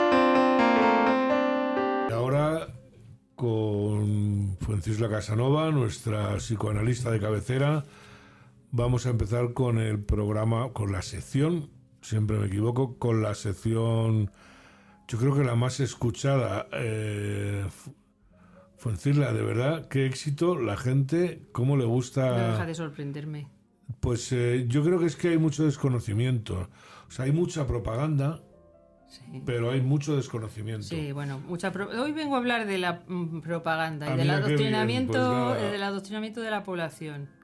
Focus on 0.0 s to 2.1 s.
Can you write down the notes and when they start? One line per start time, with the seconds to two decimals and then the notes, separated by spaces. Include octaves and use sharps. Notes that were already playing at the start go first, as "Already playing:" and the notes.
Already playing: D4 F4
0.12 C4
0.35 C4
0.59 A#3
0.76 A3
0.82 A#3
1.06 C4
1.30 D4
1.77 G4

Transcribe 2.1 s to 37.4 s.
ahora con Francisca Casanova, nuestra psicoanalista de cabecera, vamos a empezar con el programa, con la sección, siempre me equivoco, con la sección, yo creo que la más escuchada. Eh, de verdad, qué éxito, la gente, cómo le gusta... No deja de sorprenderme. Pues eh, yo creo que es que hay mucho desconocimiento. O sea, hay mucha propaganda, pero hay mucho desconocimiento. Sí, bueno, mucha hoy vengo a hablar de la mm, propaganda y del adoctrinamiento, pues del adoctrinamiento de la población.